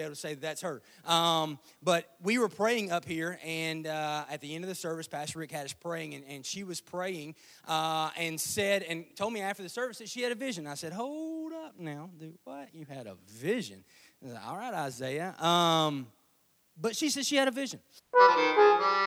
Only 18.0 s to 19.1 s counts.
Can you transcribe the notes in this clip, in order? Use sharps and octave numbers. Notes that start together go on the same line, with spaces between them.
G3 B4
F3
D#3
F3 G#4
G3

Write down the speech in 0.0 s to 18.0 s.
be able to say that that's her. Um, but we were praying up here, and uh, at the end of the service, Pastor Rick had us praying, and, and she was praying uh, and said, and told me after the service that she had a vision. I said, Hold up now, dude, what? You had a vision? Said, All right, Isaiah. Um, but she said she had a vision.